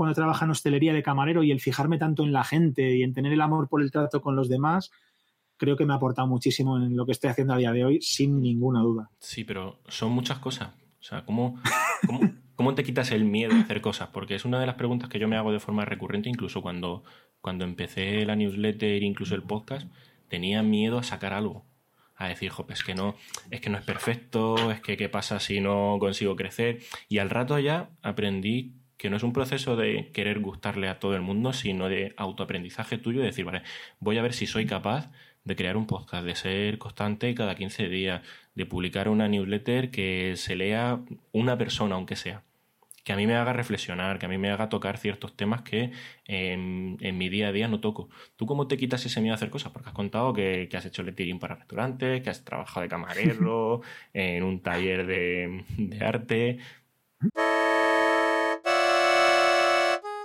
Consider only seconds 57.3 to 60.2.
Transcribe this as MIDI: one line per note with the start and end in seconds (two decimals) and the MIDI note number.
57.37 58.52 64
57.37 58.52 69
57.37 58.52 73
57.37 58.52 75
58.66 59.94 65
58.66 59.94 73
58.66 59.94 74
58.66 59.94 76
58.66 59.94 78
58.66 59.94 88
60.04 60.22 68